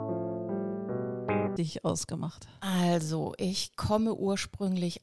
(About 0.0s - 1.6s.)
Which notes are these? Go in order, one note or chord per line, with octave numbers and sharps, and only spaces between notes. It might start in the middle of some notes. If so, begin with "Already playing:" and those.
Already playing: A2 A3 C#4
F3
G3
B2
G#2 G3 G#3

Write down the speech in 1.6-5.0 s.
dich ausgemacht? Also, ich komme ursprünglich